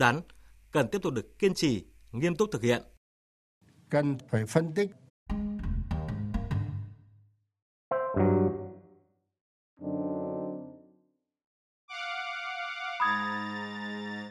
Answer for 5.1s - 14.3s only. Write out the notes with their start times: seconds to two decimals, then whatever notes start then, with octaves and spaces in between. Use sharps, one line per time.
5.30 G#3
5.59 E1 D2
5.91 D#2
6.08 G#2
6.34 A#3
6.51 G#2 D3
7.91 C5 E5
8.16 G2 F#3
9.80 F#2 D3 F#3 C4 D4 D#4
11.88 F5 F#5 D6
13.00 G#2 A#5 B5 D#6 G#6 A6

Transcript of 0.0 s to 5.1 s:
đắn, cần tiếp tục được kiên trì, nghiêm túc thực hiện. Cần phải phân tích